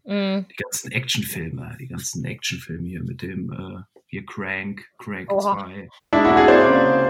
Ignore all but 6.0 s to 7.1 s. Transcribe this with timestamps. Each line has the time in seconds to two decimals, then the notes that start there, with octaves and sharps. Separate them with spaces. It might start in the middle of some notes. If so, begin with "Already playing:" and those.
6.13 G#3 D4 E4
6.25 E4 F#4
6.30 C3
6.36 F#4 G#4
6.48 A#3 C5 D5
6.67 C#3